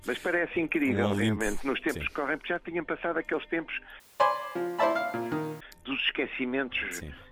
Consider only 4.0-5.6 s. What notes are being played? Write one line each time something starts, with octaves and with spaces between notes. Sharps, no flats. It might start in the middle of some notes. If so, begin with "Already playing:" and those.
C5 D5 G#5 B5 C6 D6
F3
E4 C5 D5 E5 A5 B5
F5
A#2
D#3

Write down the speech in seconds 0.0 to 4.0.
Mas parece incrível, um realmente, nos tempos Sim. que correm, porque já tinham passado aqueles tempos